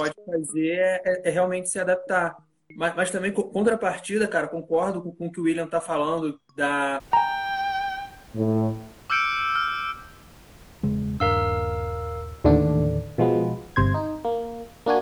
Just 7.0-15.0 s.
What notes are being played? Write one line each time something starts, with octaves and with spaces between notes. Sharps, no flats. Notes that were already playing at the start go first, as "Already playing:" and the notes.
G5 G#5 A#5
A2
D6 E6 F6 G6 C#7 D7
F6
E1 C#3 G#3
D#1 G2 D4 A#4 F5 E6
D#2 A2 D3 E3 D4
B2 F3 G#3 B3
G1 C3 C5 G#6
D#4
A#3
A#3 D4 F#4 G#5